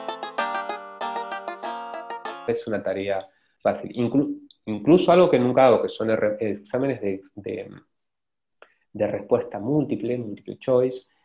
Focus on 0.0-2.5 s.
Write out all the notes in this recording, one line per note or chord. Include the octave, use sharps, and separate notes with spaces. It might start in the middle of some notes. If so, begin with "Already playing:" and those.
Already playing: E3 A3 C4
A4
G#4
G3 A#3 D4 G4
G4
G#4
G3 A#3 D4 A4
A#4
G4
F4
F3 A#3 C#4 E4
E4
A#4
F3 A#3 C#4 A4